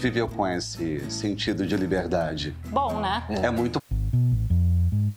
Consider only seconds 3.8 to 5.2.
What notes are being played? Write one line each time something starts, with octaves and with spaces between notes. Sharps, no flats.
G#1
B2
A1
F2
G#2